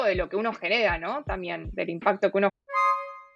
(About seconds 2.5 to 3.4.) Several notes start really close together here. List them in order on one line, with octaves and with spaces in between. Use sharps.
C#5 C6 D#6